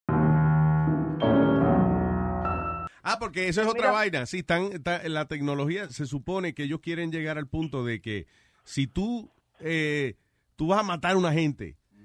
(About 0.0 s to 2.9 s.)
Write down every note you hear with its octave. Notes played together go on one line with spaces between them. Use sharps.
D#2
E3
D#1 A2 C#4 C#5 A#5 G7
B1 E2
E6